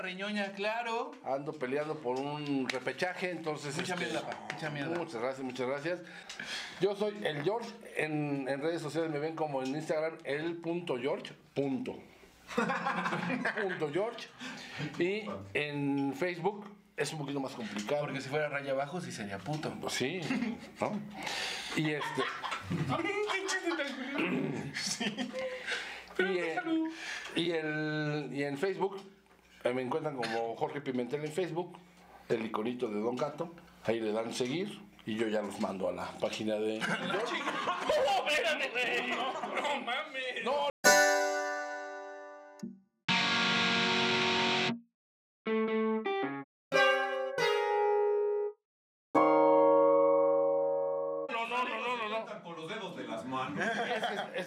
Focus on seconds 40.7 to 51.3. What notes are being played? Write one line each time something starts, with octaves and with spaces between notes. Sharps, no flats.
D4 G4 B4 D5 F#5 G5
F#3 A#3
A3
A3
G4
C#3
C4 G4 C#5
G#4 A#4 B4
D#3 C#5 F5 C6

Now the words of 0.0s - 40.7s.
reñoña, claro. Ando peleando por un repechaje, entonces. Mucha este, mierda, pa, mucha mierda. Muchas gracias, muchas gracias. Yo soy el George. En, en redes sociales me ven como en Instagram el punto George. Punto. punto George. Y en Facebook es un poquito más complicado. Porque si fuera raya abajo, sí sería puto. Pues sí, ¿no? Y este. Y, eh, y, el, y en Facebook eh, me encuentran como Jorge Pimentel en Facebook, el iconito de Don Gato. Ahí le dan seguir y yo ya los mando a la página de. ¡No, espérate, güey! ¡No mames! No,